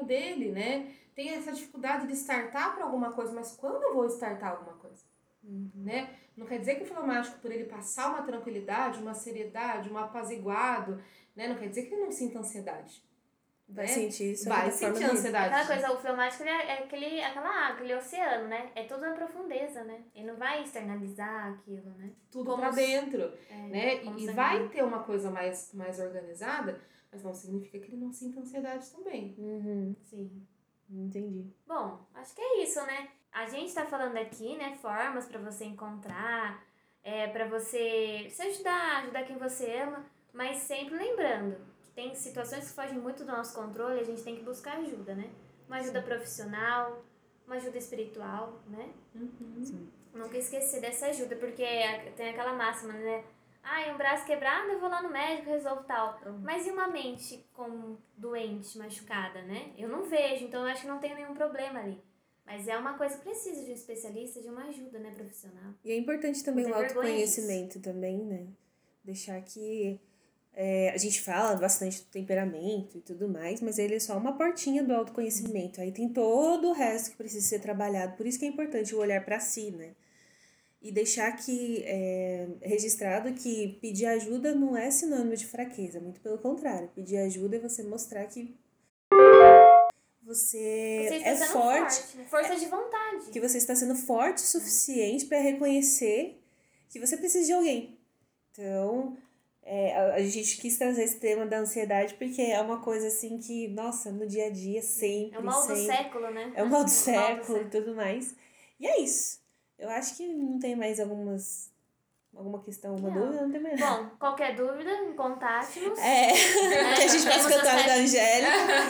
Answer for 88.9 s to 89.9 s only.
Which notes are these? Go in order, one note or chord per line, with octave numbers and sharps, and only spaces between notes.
G4
C5
A4
C#6
F5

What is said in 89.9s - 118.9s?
você, Você é sendo forte, né? Força de vontade. que você está sendo forte o suficiente para reconhecer que você precisa de alguém. Então, é, a, a gente quis trazer esse tema da ansiedade porque é uma coisa assim que, nossa, no dia a dia, sempre. É o mal do sempre, século, né? É o mal do do século e tudo mais. E é isso. Eu acho que não tem mais algumas. Alguma questão, alguma Não. dúvida? Não tem mais. Bom, qualquer dúvida, contate-nos. É, que a gente passa cantando acesso- da Angélica.